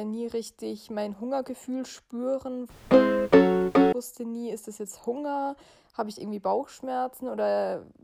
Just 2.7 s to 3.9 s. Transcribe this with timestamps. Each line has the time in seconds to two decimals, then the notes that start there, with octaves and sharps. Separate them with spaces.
2.91 G#3 C4 E4 C5
3.32 F#3 C#4 F#4 A4
3.75 F#3 C#4 F#4 A4